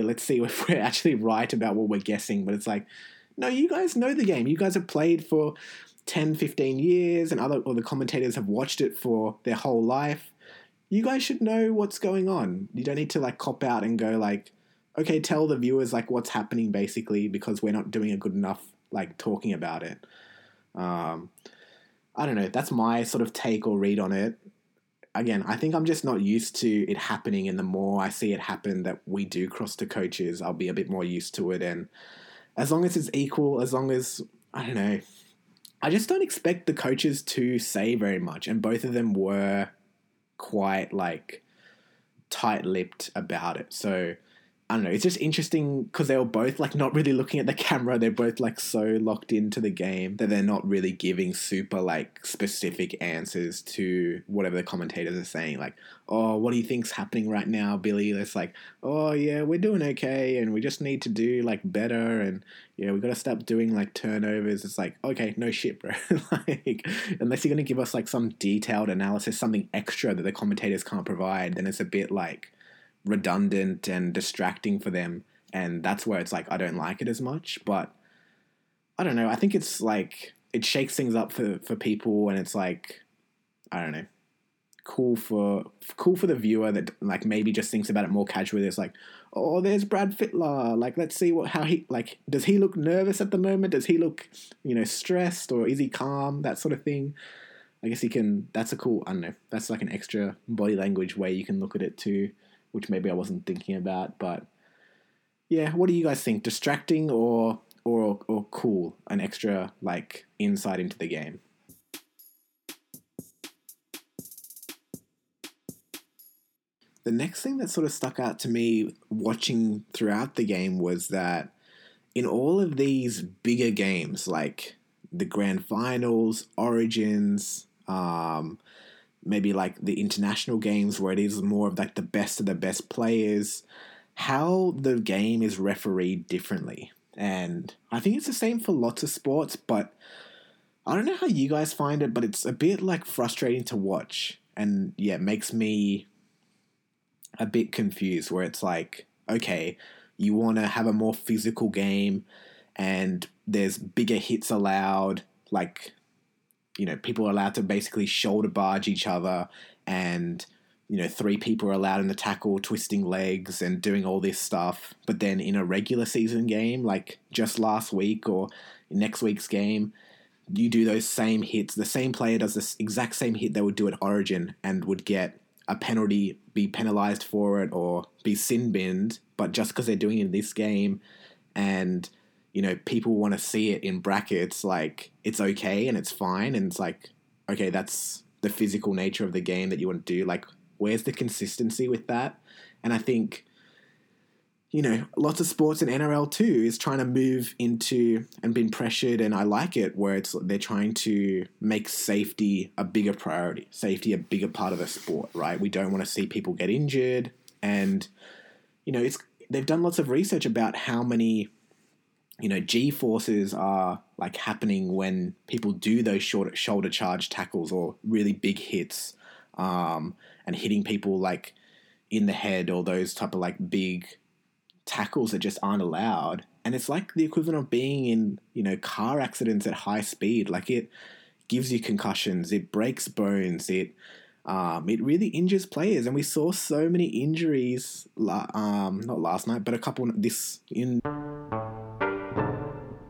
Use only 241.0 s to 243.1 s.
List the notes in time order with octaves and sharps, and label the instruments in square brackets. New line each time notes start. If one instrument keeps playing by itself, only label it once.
[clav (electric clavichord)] D3
A2
G3 D4 G4 A#4 B4 F5
B1 G#2 D3 A5